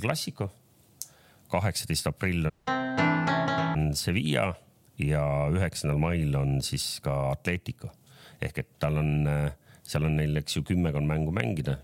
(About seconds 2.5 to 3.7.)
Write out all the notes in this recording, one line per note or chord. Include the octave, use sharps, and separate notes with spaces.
C3 C4
E3 A3 D4
C3 C#4
C#4
E3 A3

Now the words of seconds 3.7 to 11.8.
on Sevilla ja üheksandal mail on siis ka Atletico ehk et tal on, äh, seal on neil, eks ju, kümmekond mängu mängida